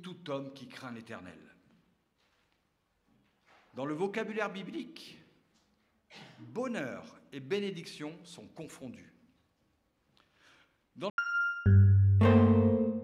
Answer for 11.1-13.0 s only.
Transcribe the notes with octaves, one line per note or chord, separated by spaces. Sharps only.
F6
G2
A3 A#3 C5